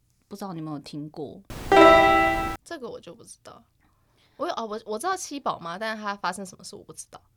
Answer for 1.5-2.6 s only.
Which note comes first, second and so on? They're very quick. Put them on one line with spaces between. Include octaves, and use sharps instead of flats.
G4 E4 E5